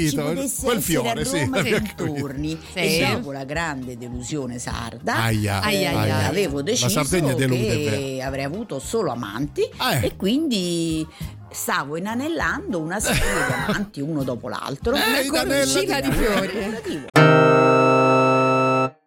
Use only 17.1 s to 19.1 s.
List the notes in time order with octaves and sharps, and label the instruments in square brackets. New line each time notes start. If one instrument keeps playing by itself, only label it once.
[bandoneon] C3 E6 [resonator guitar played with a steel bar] D#3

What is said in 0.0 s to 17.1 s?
che ci potesse quel fiore, a sì, Roma abbiamo capito. dintorni Sì. e dopo la grande delusione sarda Aia, eh, aia, aia. avevo deciso delude, che beh. avrei avuto solo amanti Ah, eh. e quindi stavo inanellando una serie di amanti uno dopo l'altro Eh, Una corcina di fiori. Relativo,